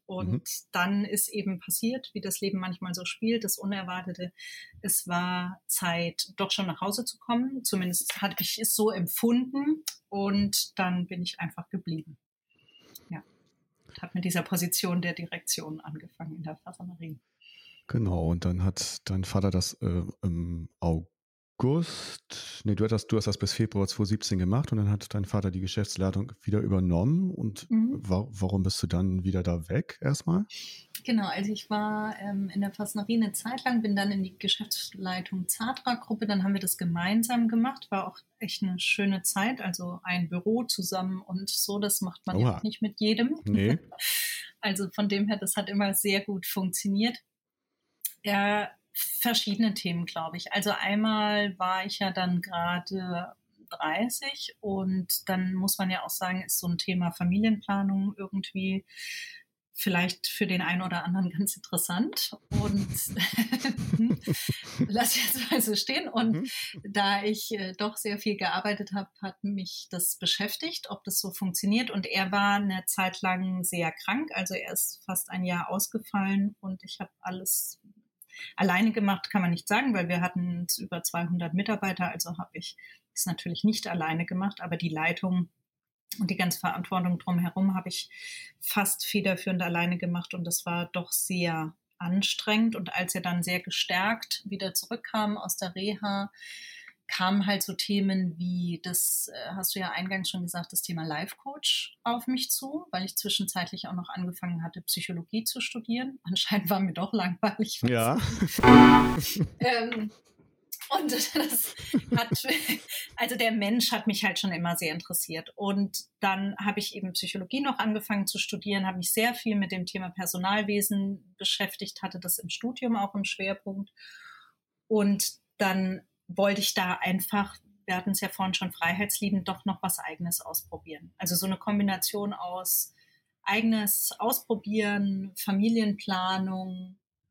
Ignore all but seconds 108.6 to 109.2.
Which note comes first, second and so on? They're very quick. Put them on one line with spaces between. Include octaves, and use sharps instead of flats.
B2 B3 D3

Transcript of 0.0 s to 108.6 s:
Und mhm. dann ist eben passiert, wie das Leben manchmal so spielt, das Unerwartete. Es war Zeit, doch schon nach Hause zu kommen. Zumindest hatte ich es so empfunden. Und dann bin ich einfach geblieben. Ja. Habe mit dieser Position der Direktion angefangen in der Fasanerie. Genau, und dann hat dein Vater das äh, im August August, nee, du hast, du hast das bis Februar 2017 gemacht und dann hat dein Vater die Geschäftsleitung wieder übernommen. Und mhm. wa warum bist du dann wieder da weg erstmal? Genau, also ich war ähm, in der Fasnerie eine Zeit lang, bin dann in die Geschäftsleitung Zadra-Gruppe, dann haben wir das gemeinsam gemacht, war auch echt eine schöne Zeit, also ein Büro zusammen und so, das macht man Oha. ja auch nicht mit jedem. Nee. Also von dem her, das hat immer sehr gut funktioniert. Ja, verschiedene Themen, glaube ich. Also einmal war ich ja dann gerade 30 und dann muss man ja auch sagen, ist so ein Thema Familienplanung irgendwie vielleicht für den einen oder anderen ganz interessant und lass jetzt mal so stehen. Und mhm. da ich äh, doch sehr viel gearbeitet habe, hat mich das beschäftigt, ob das so funktioniert. Und er war eine Zeit lang sehr krank, also er ist fast ein Jahr ausgefallen und ich habe alles Alleine gemacht kann man nicht sagen, weil wir hatten über 200 Mitarbeiter, also habe ich es natürlich nicht alleine gemacht, aber die Leitung und die ganze Verantwortung drumherum habe ich fast federführend alleine gemacht und das war doch sehr anstrengend. Und als er dann sehr gestärkt wieder zurückkam aus der Reha, kamen halt so Themen wie, das äh, hast du ja eingangs schon gesagt, das Thema Life Coach auf mich zu, weil ich zwischenzeitlich auch noch angefangen hatte, Psychologie zu studieren. Anscheinend war mir doch langweilig. Ja.